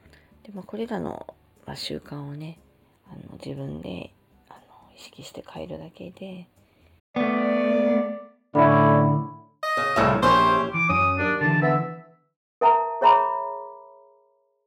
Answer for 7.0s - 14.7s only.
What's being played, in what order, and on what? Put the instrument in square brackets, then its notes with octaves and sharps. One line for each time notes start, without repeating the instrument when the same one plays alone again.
[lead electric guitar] A3 B3 [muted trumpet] D5
[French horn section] A2 [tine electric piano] D3 [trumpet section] C#4 E4 D5 [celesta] E5 B5
[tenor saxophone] D#5
[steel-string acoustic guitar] C#3
[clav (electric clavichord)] C2 A2 E5 [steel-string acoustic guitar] F2 C#3
[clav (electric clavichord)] A#1 [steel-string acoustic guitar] C#4 E4 G4 [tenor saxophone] C5
[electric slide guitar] E3 [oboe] D6
[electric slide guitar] F#2 [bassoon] C#4 [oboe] D#6
[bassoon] D#2 [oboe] D4
[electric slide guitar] D3 E3 [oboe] A5
[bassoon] B3 [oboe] E5
[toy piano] A#4 E5 A5 A#5
G#4 C#5 E5 A#5 B5 D6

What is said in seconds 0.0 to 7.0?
で、まあ、これらの、まあ、習慣をねあの自分であの意識して変えるだけで